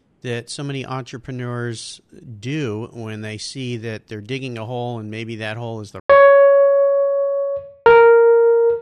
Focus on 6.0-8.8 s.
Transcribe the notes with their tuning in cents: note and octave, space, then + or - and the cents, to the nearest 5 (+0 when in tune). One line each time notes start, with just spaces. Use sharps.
C#5 +10
A#4 -5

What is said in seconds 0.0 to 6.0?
that so many entrepreneurs do when they see that they're digging a hole and maybe that hole is the